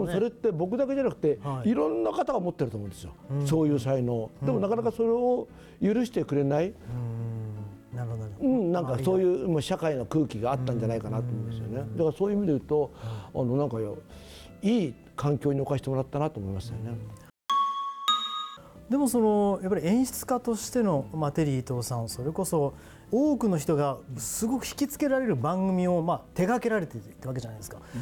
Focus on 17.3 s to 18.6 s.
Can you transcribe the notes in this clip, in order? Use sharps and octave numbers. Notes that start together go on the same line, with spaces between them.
C#6
D#6